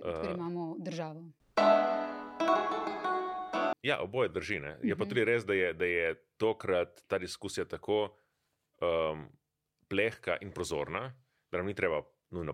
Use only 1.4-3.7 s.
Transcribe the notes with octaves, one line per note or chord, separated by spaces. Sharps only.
G#3 B3 D4 E5
E4
F#4
G#4
A4
G#4
F#4
F#3 B3 D4 E4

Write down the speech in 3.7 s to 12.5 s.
Ja, oboje drži. Ne? Je pa Mhm. tudi res, da je, da je tokrat ta diskusija tako um, plehka in prozorna, da nam ni treba nujno